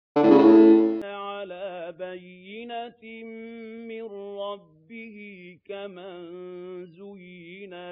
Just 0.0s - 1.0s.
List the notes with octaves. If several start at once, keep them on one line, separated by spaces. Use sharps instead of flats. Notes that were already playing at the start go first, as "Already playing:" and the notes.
D3
A2
C#3
A2